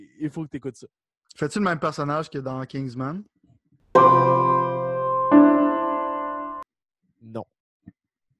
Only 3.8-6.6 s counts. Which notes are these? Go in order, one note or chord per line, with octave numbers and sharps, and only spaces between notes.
C3 F3 C5 B5 D6
D4 E4